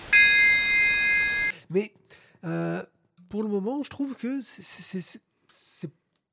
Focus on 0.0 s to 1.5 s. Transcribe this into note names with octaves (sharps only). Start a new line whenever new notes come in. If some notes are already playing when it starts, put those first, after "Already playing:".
G#6 C7 D#7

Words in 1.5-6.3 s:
Mais euh, pour le moment, je trouve que c'est-